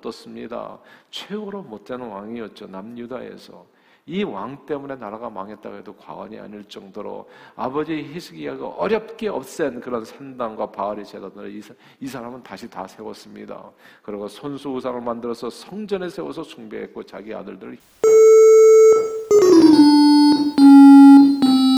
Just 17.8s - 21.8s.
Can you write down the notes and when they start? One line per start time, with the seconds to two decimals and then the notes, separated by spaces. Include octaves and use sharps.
18.04 A4
19.31 G#4
19.42 F#4
19.52 E4
19.62 D#4
19.73 D4
20.58 C#4
21.42 C4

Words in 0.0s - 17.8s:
떴습니다. 최고로 못된 왕이었죠. 남유다에서. 이왕 때문에 나라가 망했다고 해도 과언이 아닐 정도로 아버지 히스기야가 어렵게 없앤 그런 산당과 바알의 제단을 이, 이 사람은 다시 다 세웠습니다. 그리고 손수 우상을 만들어서 성전에 세워서 숭배했고 자기 아들들을